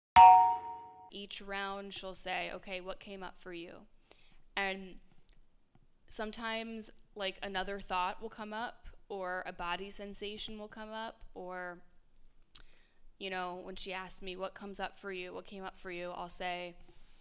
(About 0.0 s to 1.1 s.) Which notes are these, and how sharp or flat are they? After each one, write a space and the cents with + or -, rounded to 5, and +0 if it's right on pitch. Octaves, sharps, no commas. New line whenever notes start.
F#5 +0 A#5 +0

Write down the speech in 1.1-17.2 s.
each round she'll say, okay, what came up for you? And sometimes, like, another thought will come up, or a body sensation will come up, or, you know, when she asks me, what comes up for you? What came up for you? I'll say,